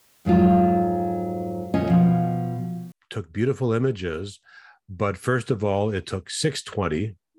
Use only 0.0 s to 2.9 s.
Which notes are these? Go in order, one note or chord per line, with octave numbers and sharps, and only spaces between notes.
F2 G#2 F#3 F4
D2 A#2 C#4 F4 D#5 G#5
B2 F3